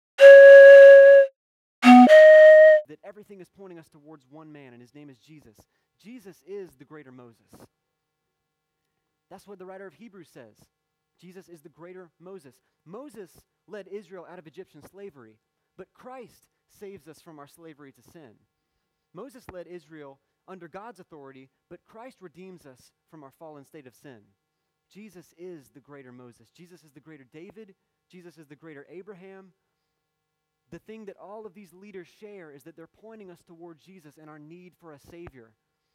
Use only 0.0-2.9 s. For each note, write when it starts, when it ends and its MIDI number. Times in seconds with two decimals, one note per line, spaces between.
0.20 1.20 73
1.84 2.07 59
2.08 2.74 75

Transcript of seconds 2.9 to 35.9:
that everything is pointing us towards one man, and his name is Jesus. Jesus is the greater Moses. That's what the writer of Hebrews says. Jesus is the greater Moses. Moses led Israel out of Egyptian slavery, but Christ saves us from our slavery to sin. Moses led Israel under God's authority, but Christ redeems us from our fallen state of sin. Jesus is the greater Moses. Jesus is the greater David. Jesus is the greater Abraham. The thing that all of these leaders share is that they're pointing us toward Jesus and our need for a Savior.